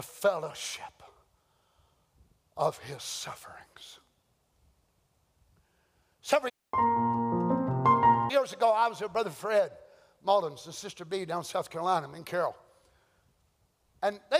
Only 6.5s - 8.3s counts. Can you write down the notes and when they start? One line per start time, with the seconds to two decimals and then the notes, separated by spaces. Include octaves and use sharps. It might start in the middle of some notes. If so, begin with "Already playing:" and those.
6.73 C6
6.78 A#3 A#5
6.96 A#2
7.14 A#3
7.32 F3
7.50 C4
7.68 C3
7.85 A#3 C6
8.03 A#2 A#5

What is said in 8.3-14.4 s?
years ago, I was with Brother Fred Mullins and Sister B down in South Carolina, and Carol. And they